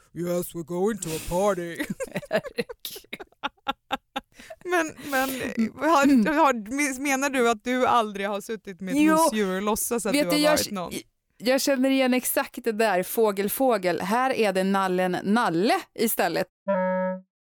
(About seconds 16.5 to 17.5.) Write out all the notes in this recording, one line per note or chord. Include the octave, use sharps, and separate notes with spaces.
G3
F#3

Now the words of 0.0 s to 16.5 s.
Yes we're going to a party. Men, men har, har, menar du att du aldrig har suttit med ett Jo. och låtsas att Vet du har jag, varit någon? Jag känner igen exakt det där, fågel fågel. Här är det nallen Nalle istället.